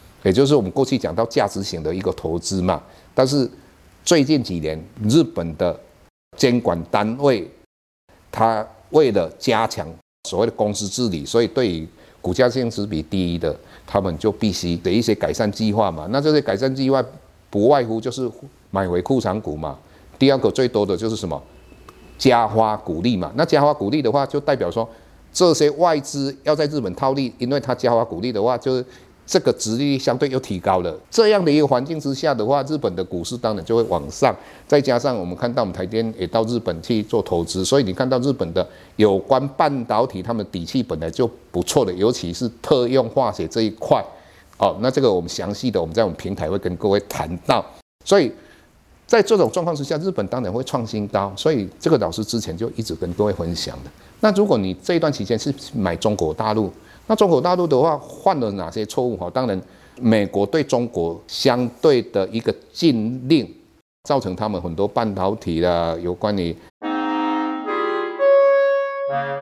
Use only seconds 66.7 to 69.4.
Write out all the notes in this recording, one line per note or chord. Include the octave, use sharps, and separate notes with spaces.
G#2 A#3 C4 D#4
G3 E4 F4 G4 G#4
C#5
C#3 A#3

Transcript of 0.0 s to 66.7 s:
也就是我们过去讲到价值型的一个投资嘛。但是最近几年，日本的监管单位，它为了加强所谓的公司治理，所以对于股价净值比低的，他们就必须的一些改善计划嘛。那这些改善计划不外乎就是买回库藏股嘛。第二个最多的就是什么？加发股利嘛。那加发股利的话，就代表说这些外资要在日本套利，因为他加发股利的话，就是。这个殖利率相对又提高了，这样的一个环境之下的话，日本的股市当然就会往上。再加上我们看到我们台电也到日本去做投资，所以你看到日本的有关半导体，他们底气本来就不错的，尤其是特用化学这一块。哦，那这个我们详细的我们在我们平台会跟各位谈到。所以在这种状况之下，日本当然会创新高。所以这个老师之前就一直跟各位分享的。那如果你这一段期间是买中国大陆，那中国大陆的话犯了哪些错误？哈，当然，美国对中国相对的一个禁令，造成他们很多半导体的有关于